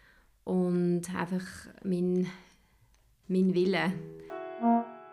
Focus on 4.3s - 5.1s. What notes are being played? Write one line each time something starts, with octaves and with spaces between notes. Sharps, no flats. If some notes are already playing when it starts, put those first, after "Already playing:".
Already playing: E4 F#4 G#4
A#3